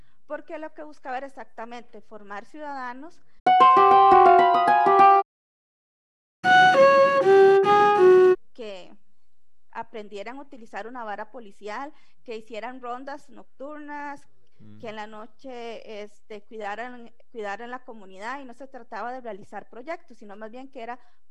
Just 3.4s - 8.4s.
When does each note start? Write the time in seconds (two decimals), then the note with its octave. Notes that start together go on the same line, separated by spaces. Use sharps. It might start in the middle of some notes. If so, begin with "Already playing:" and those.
3.46 F#5
3.60 C5
3.76 G4
3.91 G5
4.11 F#4
4.25 F5
4.39 B5
4.54 D#6
4.67 G#5
4.86 G4
4.99 G4
6.46 F#5
6.78 C#5
7.24 G4
7.66 G#4
7.97 F#4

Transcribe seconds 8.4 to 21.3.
que aprendieran a utilizar una vara policial, que hicieran rondas nocturnas, mm. que en la noche este, cuidaran, cuidaran la comunidad y no se trataba de realizar proyectos, sino más bien que era